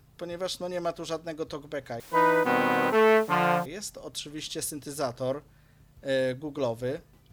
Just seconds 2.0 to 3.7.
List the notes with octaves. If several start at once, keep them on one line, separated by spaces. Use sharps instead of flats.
E3 D#4 B4
B2 D#3 G3 B3 C4
A3
D3 F3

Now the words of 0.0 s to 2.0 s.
ponieważ no nie ma tu żadnego talkbacka.